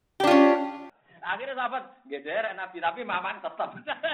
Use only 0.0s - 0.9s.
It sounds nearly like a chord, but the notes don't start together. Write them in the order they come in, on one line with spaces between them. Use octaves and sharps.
G4 D4 F4 C#4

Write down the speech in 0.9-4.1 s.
Akhirnya sahabat, nggih derek Nabi, tapi maman tetap.